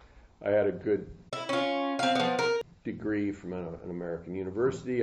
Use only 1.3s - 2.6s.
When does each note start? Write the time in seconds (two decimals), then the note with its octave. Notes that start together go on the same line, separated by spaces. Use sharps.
1.33 E4
1.49 C#4 F4
1.99 C4 F5
2.15 F3 B3
2.39 A#4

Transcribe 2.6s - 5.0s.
degree from an, an American university.